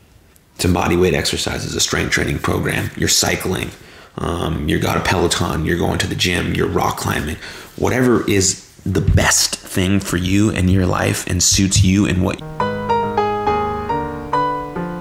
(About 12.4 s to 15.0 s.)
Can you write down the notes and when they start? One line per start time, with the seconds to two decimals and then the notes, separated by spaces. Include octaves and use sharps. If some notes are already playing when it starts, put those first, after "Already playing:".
Already playing: D#3
12.60 G#2 B4 B5
12.89 A#4 A#5
13.03 G#2
13.17 G#4 G#5
13.47 D#2 G#4 G#5
13.89 D3 A#4 A#5
14.32 D3 B4 B5
14.76 F3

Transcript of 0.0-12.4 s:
Some body weight exercises, a strength training program. You're cycling, um, you've got a Peloton, you're going to the gym, you're rock climbing. Whatever is the best thing for you in your life and suits you and what